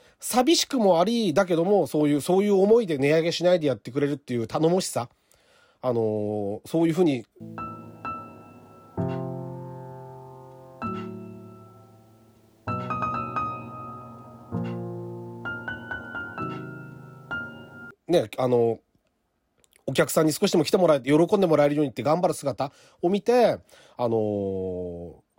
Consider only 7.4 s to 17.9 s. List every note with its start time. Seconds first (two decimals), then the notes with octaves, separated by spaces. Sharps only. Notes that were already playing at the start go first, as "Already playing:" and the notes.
Already playing: A2 E3
7.58 E6
8.05 E6
8.97 C3 F3
10.82 A2 F#3 E6
12.67 B2 F#3 E6
12.90 D#6
13.02 D#6
13.14 E6
13.36 D#6
14.52 A#2 F3
15.45 F6
15.68 F#6
15.91 F#6
16.15 F6
16.37 C3 D#3 F#3 E6
17.31 F6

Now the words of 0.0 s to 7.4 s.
寂しくもあり、だけども、そういう、そういう思いで値上げしないでやってくれるっていう頼もしさ。あのーそういうふうに、